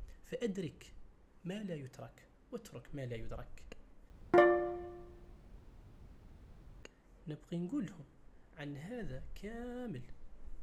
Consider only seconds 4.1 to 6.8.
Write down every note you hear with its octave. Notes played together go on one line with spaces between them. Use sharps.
F4 D5